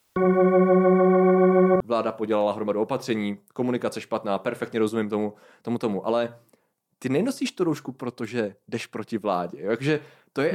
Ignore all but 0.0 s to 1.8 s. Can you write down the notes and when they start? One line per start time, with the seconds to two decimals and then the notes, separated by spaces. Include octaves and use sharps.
0.16 F#3 F#4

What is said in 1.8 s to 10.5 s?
vláda podělala hromadu opatření, komunikace špatná, perfektně rozumím tomu, tomu, tomu, ale ty nenosíš tu roušku, protože jdeš proti vládě. Takže to je hmm.